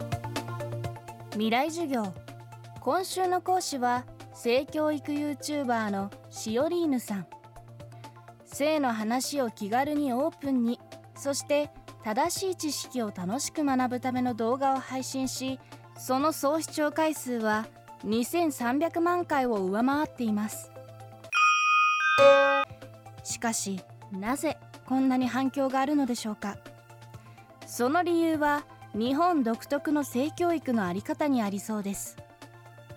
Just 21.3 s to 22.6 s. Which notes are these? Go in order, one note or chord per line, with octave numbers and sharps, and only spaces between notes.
D#6 F6 D#7
G6
C#4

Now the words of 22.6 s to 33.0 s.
しかしなぜこんなに反響があるのでしょうか？その理由は日本独特の性教育の在り方にありそうです。